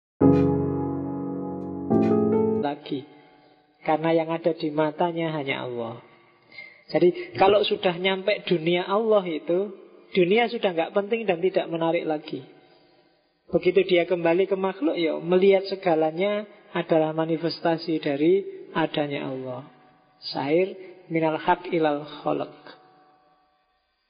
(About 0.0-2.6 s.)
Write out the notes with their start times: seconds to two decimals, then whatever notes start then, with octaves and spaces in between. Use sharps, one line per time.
0.21 F#2 C#3 E3 G#4
1.90 A2 F3 A3 C#4 E4 G4
2.11 G#4
2.32 A4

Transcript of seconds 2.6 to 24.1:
lagi. Karena yang ada di matanya hanya Allah. Jadi kalau sudah nyampe dunia Allah itu, dunia sudah enggak penting dan tidak menarik lagi. Begitu dia kembali ke makhluk, ya melihat segalanya adalah manifestasi dari adanya Allah. Sair minal haq ilal kholak.